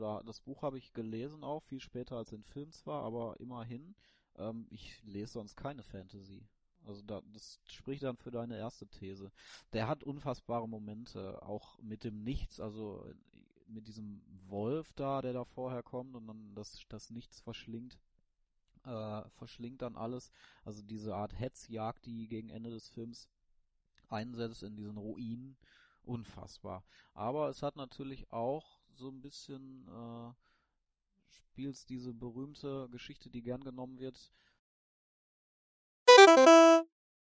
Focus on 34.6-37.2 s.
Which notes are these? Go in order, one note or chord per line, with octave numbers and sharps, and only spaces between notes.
B4
G4
E4
C4
E4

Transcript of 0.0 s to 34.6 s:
Da, das Buch habe ich gelesen auch, viel später als den Film zwar, aber immerhin. Ähm, ich lese sonst keine Fantasy. Also da, das spricht dann für deine erste These. Der hat unfassbare Momente, auch mit dem Nichts, also äh, mit diesem Wolf da, der da vorher kommt und dann das, das Nichts verschlingt, äh, verschlingt dann alles. Also diese Art Hetzjagd, die gegen Ende des Films einsetzt in diesen Ruinen, unfassbar. Aber es hat natürlich auch so ein bisschen äh, spielt's diese berühmte Geschichte, die gern genommen wird,